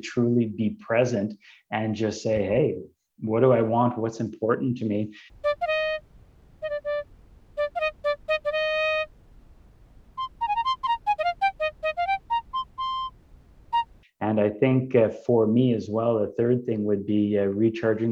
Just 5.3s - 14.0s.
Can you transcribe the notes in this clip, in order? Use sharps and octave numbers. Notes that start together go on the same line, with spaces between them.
D5
F5
D#5
D#5
D5
D5
D5
F5
D#5
D5
D#5
D5
D#5
C6
A#5
G#5
A#5
C6
C6
A#5
G#5
D#5
F5
G5
D#5
D#5
F5
G5
A#5
C6
C6
A#5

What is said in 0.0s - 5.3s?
truly be present and just say, hey, what do I want? What's important to me?